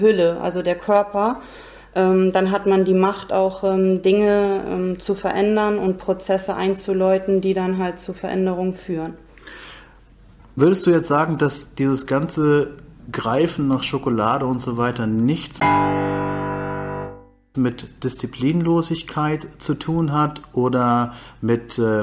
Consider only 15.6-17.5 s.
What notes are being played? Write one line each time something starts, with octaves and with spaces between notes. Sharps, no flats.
G1 G2 G#5 B5 C7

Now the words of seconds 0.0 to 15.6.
Hülle, also der Körper, ähm, dann hat man die Macht auch ähm, Dinge ähm, zu verändern und Prozesse einzuläuten, die dann halt zu Veränderungen führen. Würdest du jetzt sagen, dass dieses ganze Greifen nach Schokolade und so weiter nichts